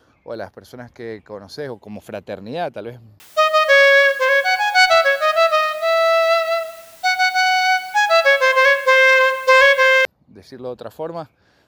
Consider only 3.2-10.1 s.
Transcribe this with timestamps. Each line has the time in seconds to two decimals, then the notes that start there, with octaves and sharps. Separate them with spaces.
3.37 D#5
3.52 D#5
3.68 C#5
4.19 C5
4.29 C#5
4.44 F#5
4.59 G#5
4.74 F#5
4.90 E5
5.04 C#5
5.20 D#5
5.35 E5
5.51 D#5
5.81 E5
7.03 F#5
7.18 F#5
7.34 F#5
7.94 G#5
8.09 E5
8.25 C#5
8.40 C5
8.56 C5
8.65 C#5
8.86 C5
9.47 C5
9.61 C#5
9.77 C5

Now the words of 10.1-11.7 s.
decirlo de otra forma,